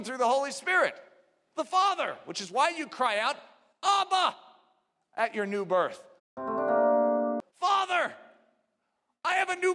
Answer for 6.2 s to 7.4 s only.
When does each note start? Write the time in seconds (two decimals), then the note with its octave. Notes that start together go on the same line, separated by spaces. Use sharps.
6.37 C3
6.47 A3
6.58 D4
6.68 A#3